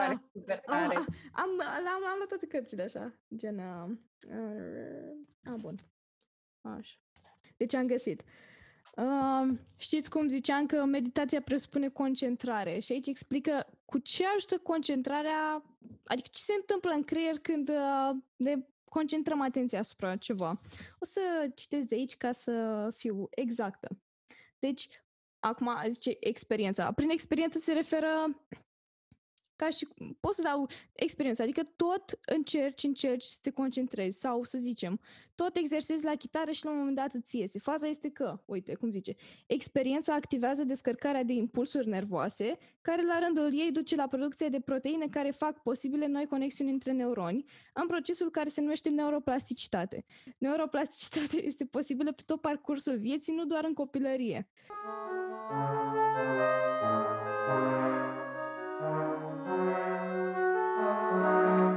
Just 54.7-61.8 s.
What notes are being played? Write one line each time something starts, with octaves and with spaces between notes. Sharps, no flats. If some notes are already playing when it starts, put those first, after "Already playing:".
Already playing: G#4
A3
F#4
A3
C#3 A4
A4
A4
C3 C5
D#5
D#5
A2 G#4
G#4
C5
C3 D#4
D#4
C#5
C#5
D#4
F#4
D#3 E4
C#4
C#4
F#3 C5
E5
C5
F#4
F#4
A4
G#3 A3
F#4
F#3
D#4
A3